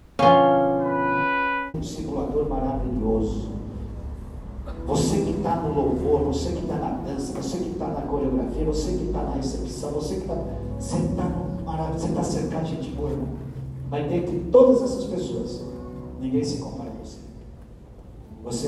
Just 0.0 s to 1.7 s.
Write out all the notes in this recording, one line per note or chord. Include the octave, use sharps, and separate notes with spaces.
B2 D3 F3 C#4 F4 F5
B4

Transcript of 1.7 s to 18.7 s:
um discipulador maravilhoso. Você que está no louvor, você que está na dança, você que está na coreografia, você que está na recepção, você que está. Você está está cercado de gente boa, irmão. Mas dentre todas essas pessoas, ninguém se compara com você.